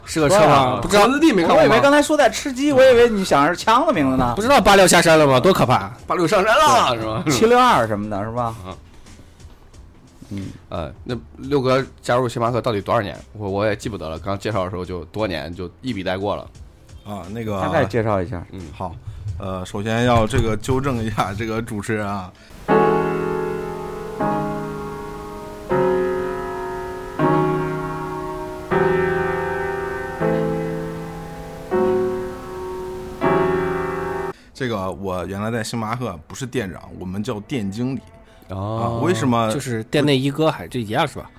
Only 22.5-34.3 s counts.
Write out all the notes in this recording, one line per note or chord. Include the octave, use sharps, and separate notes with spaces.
E3 G#3 C#4 F#4 A4
D#3 G#3 C#4
C#3 F#3 C4
D#3 F#3 C#4
E2 C3 F#3
E3 A3 C4
A2 F#3 C4 F#4
E2 C3 F#3 C#4 E4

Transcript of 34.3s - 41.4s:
这个我原来在星巴克不是店长，我们叫店经理啊。哦为什么就是店内一哥，还这一样是吧？